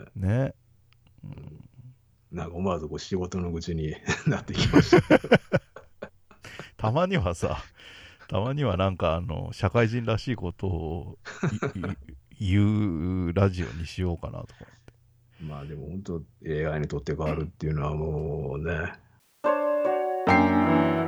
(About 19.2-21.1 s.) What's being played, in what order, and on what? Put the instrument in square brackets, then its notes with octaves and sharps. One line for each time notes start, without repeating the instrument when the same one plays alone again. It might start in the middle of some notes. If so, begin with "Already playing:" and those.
[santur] D4 C5 C#5
F#4 C#5
[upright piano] F#2 G5 C7 [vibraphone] A#3 D4 G#5
[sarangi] E3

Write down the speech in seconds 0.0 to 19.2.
ね。ね。なんか思わずこう仕事の愚痴になってきました。たまにはさ、たまにはなんかあの、社会人らしいことを言うラジオにしようかなとか。まあでも本当 AI にとって変わるっていうのはもうね、